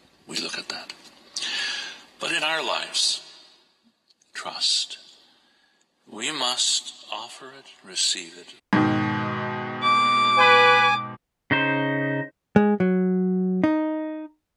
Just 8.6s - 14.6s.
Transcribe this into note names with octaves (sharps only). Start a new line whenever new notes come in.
G#2 B2 D#3
D6
B4 G#5
C#3 D#4 C5
G#3
F#3
D#4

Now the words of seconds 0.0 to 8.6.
we look at that. But in our lives, trust. We must offer it, receive it.